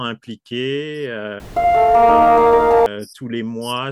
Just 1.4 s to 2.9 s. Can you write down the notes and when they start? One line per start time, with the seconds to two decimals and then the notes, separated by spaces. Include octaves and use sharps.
1.56 F5
1.74 A3
1.94 A#3
2.08 D#4
2.22 A#5
2.37 F5
2.53 A#4
2.71 A5